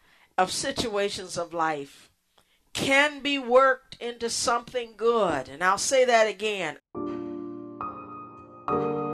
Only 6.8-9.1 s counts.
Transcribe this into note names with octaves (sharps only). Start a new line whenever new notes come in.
A#2 G3 D4 F4 D6
D#6
D3 G3 A#3 D#6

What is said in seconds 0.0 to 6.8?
of situations of life can be worked into something good. And I'll say that again.